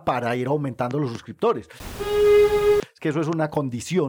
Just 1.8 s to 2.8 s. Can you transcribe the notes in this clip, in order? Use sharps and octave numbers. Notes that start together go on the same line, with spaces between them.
G#4